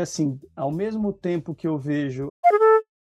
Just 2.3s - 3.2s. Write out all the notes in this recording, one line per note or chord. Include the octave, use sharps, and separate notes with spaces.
F5
G#4
A4